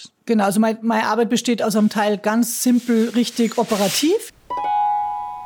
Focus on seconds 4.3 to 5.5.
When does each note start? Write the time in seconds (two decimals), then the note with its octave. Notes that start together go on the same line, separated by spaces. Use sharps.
4.50 B5
4.57 G#5
4.64 F#5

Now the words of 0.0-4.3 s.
Also, genau, also mein, meine Arbeit besteht aus einem Teil ganz simpel, richtig operativ.